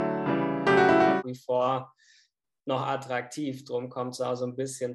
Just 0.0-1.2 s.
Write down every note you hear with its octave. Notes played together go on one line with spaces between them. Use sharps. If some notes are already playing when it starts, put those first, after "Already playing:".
Already playing: D3 F#3 A3 E4
C#3 E3 G3
C#3 F#3 A3 G4
F#4
E4
F#4
G3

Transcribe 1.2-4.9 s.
wie vor noch attraktiv. Darum kommt es auch so ein bisschen